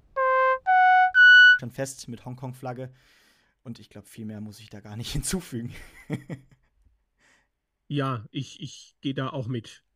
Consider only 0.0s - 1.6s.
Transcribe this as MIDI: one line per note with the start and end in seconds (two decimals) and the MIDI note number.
0.17 0.54 72
0.68 1.06 78
1.16 1.53 90